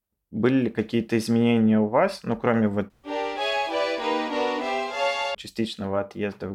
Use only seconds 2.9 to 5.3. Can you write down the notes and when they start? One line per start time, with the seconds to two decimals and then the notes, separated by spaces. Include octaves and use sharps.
3.06 D4 G4 A#4
3.37 G#4 C#5 E5 G#5
3.70 E4 G4 B4 D5
4.00 A#3 D#4 G4 B4
4.32 B3 D4 F#4 A#4
4.62 G4 C5 E5
4.93 G#4 C#5 F5 A5